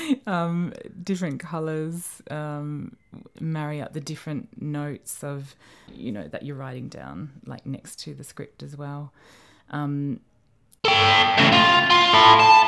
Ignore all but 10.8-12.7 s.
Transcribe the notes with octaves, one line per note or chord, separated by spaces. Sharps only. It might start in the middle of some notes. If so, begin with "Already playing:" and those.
A4 G5
A2 C#3
F4
F4
E4 A4
A5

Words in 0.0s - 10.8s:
um, different colours, um, marry up the different notes of you know that you're writing down like next to the script as well. Um,